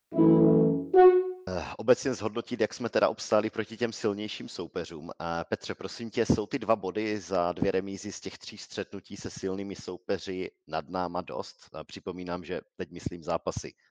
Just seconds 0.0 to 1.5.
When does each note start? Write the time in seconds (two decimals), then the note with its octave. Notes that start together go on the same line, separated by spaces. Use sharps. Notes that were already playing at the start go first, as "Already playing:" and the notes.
0.13 F#2 E3 A3 E4
0.94 F#4